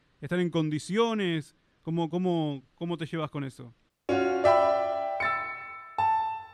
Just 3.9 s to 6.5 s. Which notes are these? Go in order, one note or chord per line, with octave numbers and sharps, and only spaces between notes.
C#4 F4 F#4
D5 E5 G5 B5
E6 A6 C#7
A5